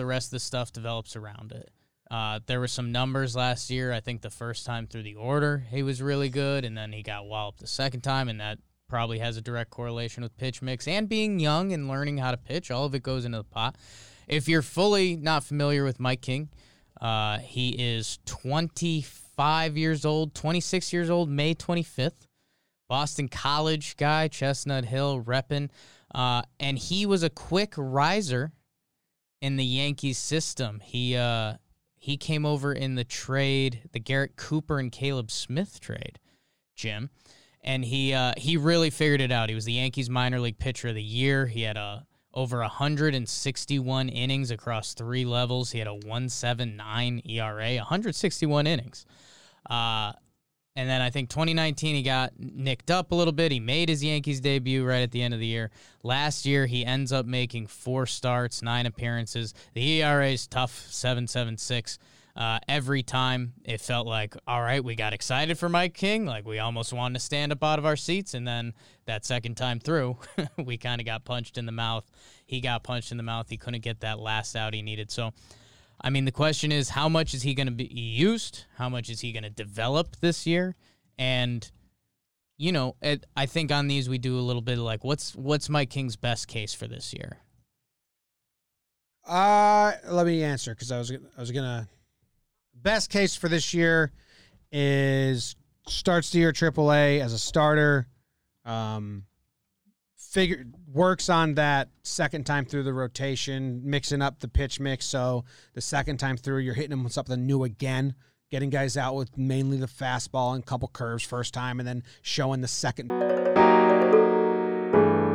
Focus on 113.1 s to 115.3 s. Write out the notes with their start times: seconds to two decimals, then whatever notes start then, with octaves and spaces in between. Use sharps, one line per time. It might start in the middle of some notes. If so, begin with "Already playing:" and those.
Already playing: F#3 B3
113.21 D5
113.29 C#5
113.37 C5
113.45 C#5
113.56 F#3 A#3 D#4 G4
113.90 D5
114.02 C5
114.13 A4
114.93 G2 E3 A3 G#4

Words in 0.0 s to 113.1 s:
the rest of the stuff develops around it. Uh, there were some numbers last year. I think the first time through the order, he was really good, and then he got walloped the second time, and that probably has a direct correlation with pitch mix and being young and learning how to pitch. All of it goes into the pot. If you're fully not familiar with Mike King, uh, he is 25 years old, 26 years old, May 25th. Boston College guy, Chestnut Hill, reppin'. Uh, and he was a quick riser in the Yankees system. He uh, he came over in the trade, the Garrett Cooper and Caleb Smith trade, Jim. And he uh, he really figured it out. He was the Yankees minor league pitcher of the year. He had a over 161 innings across three levels. He had a 179 ERA, 161 innings. Uh, and then I think 2019 he got nicked up a little bit. He made his Yankees debut right at the end of the year. Last year he ends up making four starts, nine appearances. The ERA is tough, 7.76. Uh, every time it felt like, all right, we got excited for Mike King, like we almost wanted to stand up out of our seats, and then that second time through, we kind of got punched in the mouth. He got punched in the mouth. He couldn't get that last out he needed. So I mean, the question is, how much is he going to be used? How much is he going to develop this year? And you know, it, I think on these we do a little bit of like, what's what's Mike King's best case for this year? Uh, let me answer because I was I was gonna. Best case for this year is starts the year AAA as a starter. Um, figure works on that second time through the rotation, mixing up the pitch mix. So the second time through, you're hitting them with something new again. Getting guys out with mainly the fastball and a couple curves first time, and then showing the second